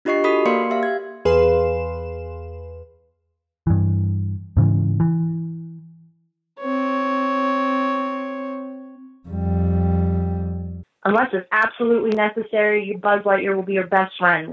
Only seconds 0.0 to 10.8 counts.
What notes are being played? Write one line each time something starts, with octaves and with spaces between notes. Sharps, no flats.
D4 F4 G4 D#5 C#6 C7
F#4 A4 B5 D#6 B6
A#3 A#4 D5 F5 C6 C#7
G4 E5 F5
G#6
E2 G#4 B4 F5 C6 E7
G2 E3
G#2 C#3 E3
E3
C4 C#5
F2 G3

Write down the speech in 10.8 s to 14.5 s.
unless it's absolutely necessary, your Buzz Lightyear will be your best friend.